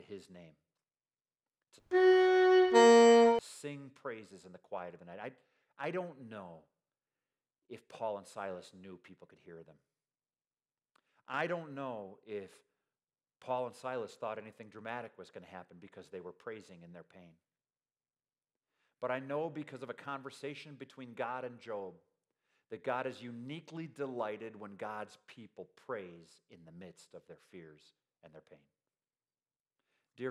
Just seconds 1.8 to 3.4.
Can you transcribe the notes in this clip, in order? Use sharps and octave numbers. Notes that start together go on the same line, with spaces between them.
F#4
A#3